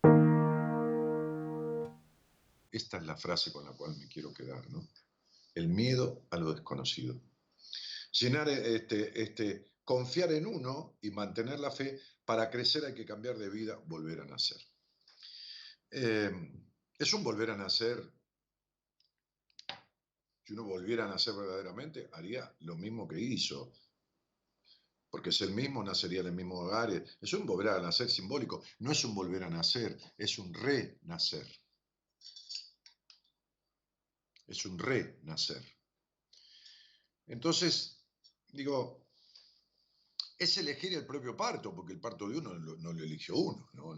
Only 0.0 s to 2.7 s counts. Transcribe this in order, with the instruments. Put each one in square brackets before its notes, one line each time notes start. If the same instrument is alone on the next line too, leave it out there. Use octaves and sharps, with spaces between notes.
[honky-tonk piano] D#3 A#3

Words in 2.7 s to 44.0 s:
Esta es la frase con la cual me quiero quedar, ¿no? El miedo a lo desconocido. Llenar, este, este, confiar en uno y mantener la fe, para crecer hay que cambiar de vida, volver a nacer. Eh, es un volver a nacer. Si uno volviera a nacer verdaderamente, haría lo mismo que hizo porque es el mismo, nacería en el mismo hogar. Es un volver a nacer simbólico, no es un volver a nacer, es un renacer. Es un renacer. Entonces, digo, es elegir el propio parto, porque el parto de uno no, lo eligió uno, ¿no?